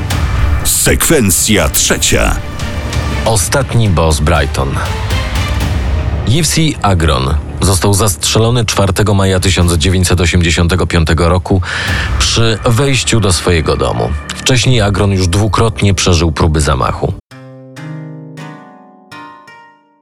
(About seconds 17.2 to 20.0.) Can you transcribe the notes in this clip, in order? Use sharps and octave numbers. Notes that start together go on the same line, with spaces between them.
C3
C3 D#3 D4 G#4
F#3 G#3 B3 D4
D4 F4 A#4 D#5
A#4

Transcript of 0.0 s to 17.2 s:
Sekwencja trzecia. Ostatni boss Brighton. Yvsi Agron został zastrzelony 4 maja 1985 roku przy wejściu do swojego domu. Wcześniej Agron już dwukrotnie przeżył próby zamachu.